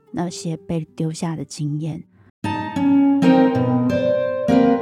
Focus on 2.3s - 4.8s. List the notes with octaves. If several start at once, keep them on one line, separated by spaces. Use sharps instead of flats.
D#4 A5
C#4
C4 D#4 A#4 C5 F#5 G5
B2
C5 D5
A#3 C4 A#4 B4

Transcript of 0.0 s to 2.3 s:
那些被丢下的经验。